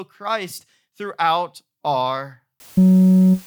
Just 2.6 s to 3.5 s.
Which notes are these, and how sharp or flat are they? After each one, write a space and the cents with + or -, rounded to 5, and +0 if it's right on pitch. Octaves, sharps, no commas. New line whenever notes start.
F#3 +10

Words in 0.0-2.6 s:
Christ throughout our